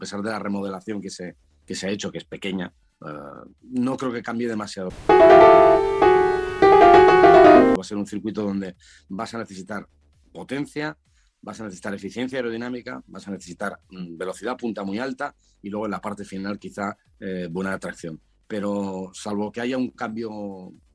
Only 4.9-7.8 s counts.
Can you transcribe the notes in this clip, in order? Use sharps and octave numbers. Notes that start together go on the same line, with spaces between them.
F#4 G#4
E4 F#4
F4 G4
G4 A4
F#4 G#4
G4
G#4
F4 G4
F#4 G#4
F#4 G#4
F4 G4
E4 F#4
D#4 F4
A#3 C4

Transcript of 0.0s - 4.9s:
pesar de la remodelación que se, que se ha hecho, que es pequeña, uh, no creo que cambie demasiado.